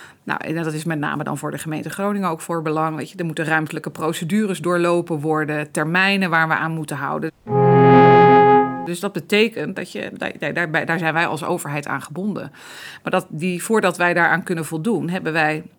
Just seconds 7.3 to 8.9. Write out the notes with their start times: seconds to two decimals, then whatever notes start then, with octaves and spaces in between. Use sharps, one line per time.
7.50 C3 F3 C4 G#4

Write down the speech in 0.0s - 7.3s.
nou, en dat is met name dan voor de gemeente Groningen ook voor belang. Weet je, er moeten ruimtelijke procedures doorlopen worden, termijnen waar we aan moeten houden.